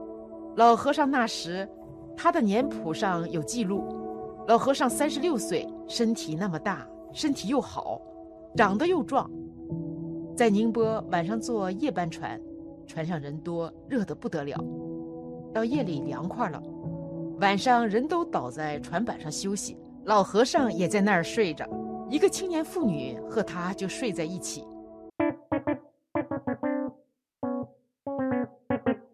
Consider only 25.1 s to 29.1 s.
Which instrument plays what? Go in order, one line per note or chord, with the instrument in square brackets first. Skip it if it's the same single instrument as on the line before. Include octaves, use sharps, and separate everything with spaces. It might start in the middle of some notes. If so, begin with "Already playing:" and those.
[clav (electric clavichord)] D4 E4
C#4 D#4
D4 E4
D4 E4
C#4 D#4
B3 C#4
C4 D4
B3 C#4
C#4
C4
B3 C#4
B3 C#4
A#3 C4